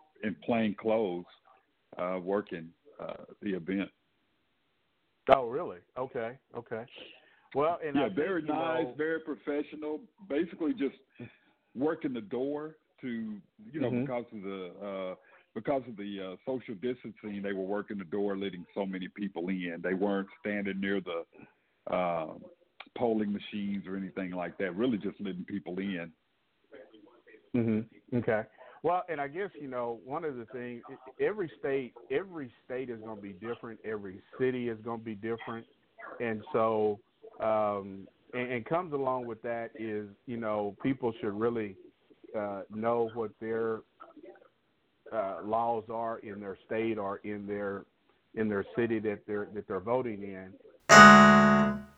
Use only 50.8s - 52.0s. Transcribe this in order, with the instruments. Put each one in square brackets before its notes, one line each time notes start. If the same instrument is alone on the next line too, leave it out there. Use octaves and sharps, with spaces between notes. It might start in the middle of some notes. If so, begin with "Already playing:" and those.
[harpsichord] D2 G#3 F#5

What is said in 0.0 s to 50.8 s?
in plain clothes uh, working uh, the event. Oh, really? Okay, okay. Well, and yeah, I very you nice, know, very professional. Basically, just working the door to you know Mhm. because of the uh, because of the uh, social distancing, they were working the door, letting so many people in. They weren't standing near the uh, polling machines or anything like that. Really, just letting people in. hmm Okay. Well, and I guess you know one of the things. Every state, every state is going to be different. Every city is going to be different, and so um, and, and comes along with that is you know people should really uh, know what their uh, laws are in their state or in their in their city that they're that they're voting in,